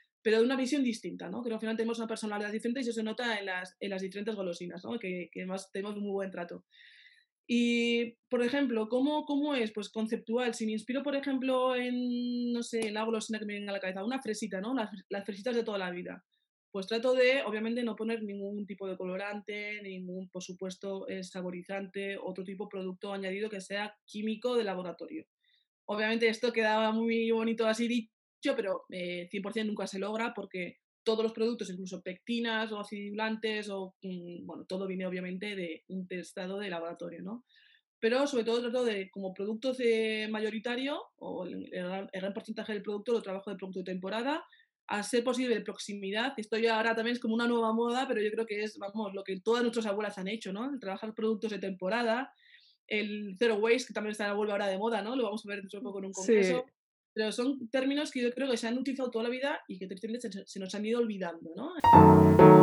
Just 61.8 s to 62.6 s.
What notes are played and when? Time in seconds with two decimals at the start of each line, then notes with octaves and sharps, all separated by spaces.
61.84 A#5
61.93 F#2 D#3 F#3 A3 A5
62.39 D#3 F#3 A3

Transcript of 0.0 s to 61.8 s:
pero de una visión distinta, ¿no? Que al final tenemos una personalidad diferente y eso se nota en las, en las diferentes golosinas, ¿no? Que, que además tenemos muy buen trato. Y, por ejemplo, ¿cómo, ¿cómo es? Pues conceptual. Si me inspiro, por ejemplo, en, no sé, en la golosina que me venga a la cabeza, una fresita, ¿no? Las, las fresitas de toda la vida pues trato de, obviamente, no poner ningún tipo de colorante, ningún, por supuesto, eh, saborizante, otro tipo de producto añadido que sea químico de laboratorio. Obviamente esto quedaba muy bonito así pero 100% eh, nunca se logra porque todos los productos, incluso pectinas o acidulantes, o, mm, bueno, todo viene obviamente de un testado de laboratorio, ¿no? Pero sobre todo trato de, como producto mayoritario, o el, el, gran porcentaje del producto lo trabajo de producto de temporada, a ser posible de proximidad. Esto ya ahora también es como una nueva moda, pero yo creo que es, vamos, lo que todas nuestras abuelas han hecho, ¿no? El trabajar productos de temporada, el zero waste, que también está vuelve ahora de moda, ¿no? Lo vamos a ver dentro de poco en un congreso. Pero son términos que yo creo que se han utilizado toda la vida y que se, se nos han ido olvidando ¿no?